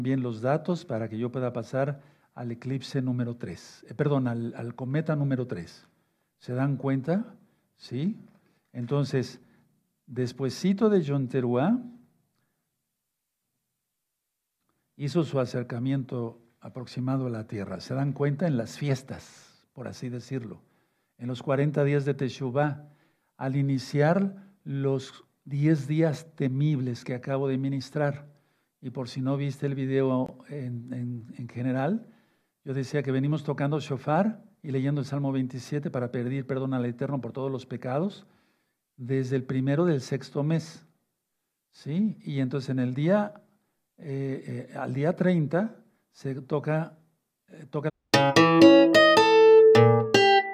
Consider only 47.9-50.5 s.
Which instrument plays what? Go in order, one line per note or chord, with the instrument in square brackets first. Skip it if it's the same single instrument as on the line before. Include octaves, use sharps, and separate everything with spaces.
[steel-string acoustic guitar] C#3
E3
C#4
D#5
A4
A#2
G4